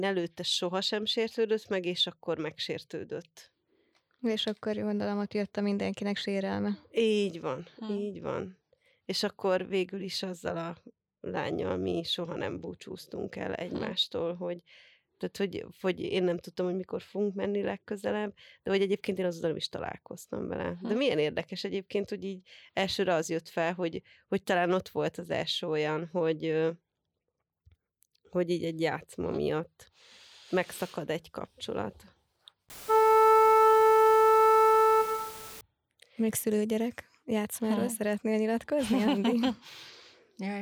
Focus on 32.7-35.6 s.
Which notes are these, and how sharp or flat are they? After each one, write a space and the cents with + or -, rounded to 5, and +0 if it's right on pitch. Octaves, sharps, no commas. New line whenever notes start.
A4 +0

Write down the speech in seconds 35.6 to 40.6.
Még szülőgyerek játszmáról ha. szeretnél nyilatkozni, Andi? Jaj,